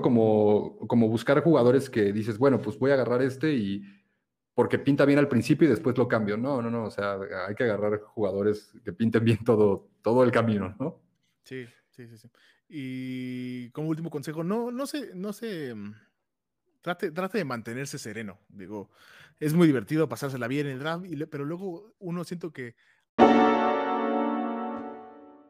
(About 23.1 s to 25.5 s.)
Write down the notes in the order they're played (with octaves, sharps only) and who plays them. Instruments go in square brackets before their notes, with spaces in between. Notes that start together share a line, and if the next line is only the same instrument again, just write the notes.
[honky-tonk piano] A#3 C#4 D4 F#4 A4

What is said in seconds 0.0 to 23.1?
Como, como buscar jugadores que dices, bueno, pues voy a agarrar este y porque pinta bien al principio y después lo cambio. No, no, no, o sea, hay que agarrar jugadores que pinten bien todo, todo el camino, ¿no? Sí, sí, sí, sí. Y como último consejo, no, no sé, no sé. Mm, trate, trate de mantenerse sereno. Digo, es muy divertido pasársela bien en el draft, pero luego uno siento que